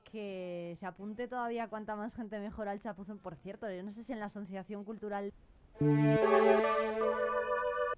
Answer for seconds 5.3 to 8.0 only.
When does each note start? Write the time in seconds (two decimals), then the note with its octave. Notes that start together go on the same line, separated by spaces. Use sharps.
5.81 D3 A3
6.22 G4 G#4 C#5
6.64 D5
7.01 B4 D5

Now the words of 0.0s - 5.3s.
Que se apunte todavía cuanta más gente mejor al chapuzón. Por cierto, yo no sé si en la Asociación Cultural